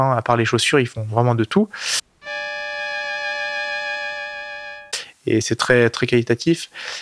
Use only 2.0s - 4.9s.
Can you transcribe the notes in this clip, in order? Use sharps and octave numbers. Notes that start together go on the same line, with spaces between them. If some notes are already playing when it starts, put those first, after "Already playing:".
D5 G#5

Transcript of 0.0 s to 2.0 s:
Hein. À part les chaussures, ils font vraiment de tout.